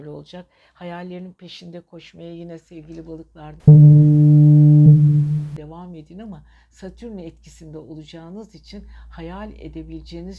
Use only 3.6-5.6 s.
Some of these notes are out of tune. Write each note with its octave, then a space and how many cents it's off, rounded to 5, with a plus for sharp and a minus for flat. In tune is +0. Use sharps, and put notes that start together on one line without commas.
D3 +30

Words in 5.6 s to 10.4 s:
devam edin ama Satürn etkisinde olacağınız için hayal edebileceğiniz